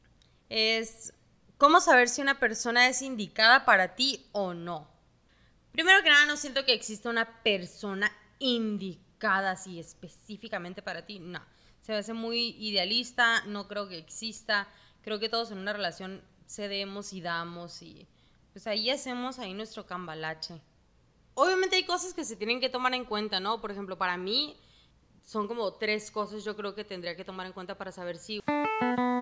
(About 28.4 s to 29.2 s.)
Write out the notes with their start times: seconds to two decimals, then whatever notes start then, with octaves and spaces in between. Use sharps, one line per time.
28.48 D4
28.65 A4
28.81 B3
28.98 B3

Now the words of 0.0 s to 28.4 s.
es, ¿cómo saber si una persona es indicada para ti o no? Primero que nada, no siento que exista una persona indicada así específicamente para ti, no. Se me hace muy idealista, no creo que exista. Creo que todos en una relación cedemos y damos y pues ahí hacemos ahí nuestro cambalache obviamente hay cosas que se tienen que tomar en cuenta, ¿no? Por ejemplo, para mí son como tres cosas yo creo que tendría que tomar en cuenta para saber si